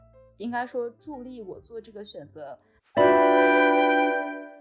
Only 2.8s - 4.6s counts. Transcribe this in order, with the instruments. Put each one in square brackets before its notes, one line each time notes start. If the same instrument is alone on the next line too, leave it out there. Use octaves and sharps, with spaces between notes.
[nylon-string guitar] D4 F4 F#4 [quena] B4 [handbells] D5 E5 B5 [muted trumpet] G5